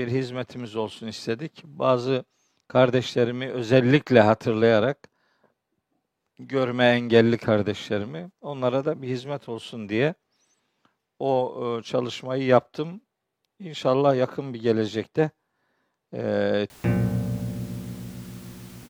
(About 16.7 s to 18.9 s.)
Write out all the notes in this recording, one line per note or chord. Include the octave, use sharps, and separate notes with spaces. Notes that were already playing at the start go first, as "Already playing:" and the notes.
B1 F2 A#2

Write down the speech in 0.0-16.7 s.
bir hizmetimiz olsun istedik. Bazı kardeşlerimi özellikle hatırlayarak görme engelli kardeşlerimi onlara da bir hizmet olsun diye o e, çalışmayı yaptım. İnşallah yakın bir gelecekte e,